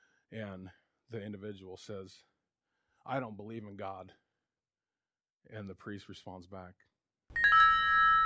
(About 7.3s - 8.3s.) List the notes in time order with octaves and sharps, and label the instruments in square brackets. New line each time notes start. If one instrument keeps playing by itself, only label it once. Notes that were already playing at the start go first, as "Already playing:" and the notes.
[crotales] A#6
G#6
E6
G#6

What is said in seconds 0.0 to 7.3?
And the individual says, I don't believe in God. And the priest responds back,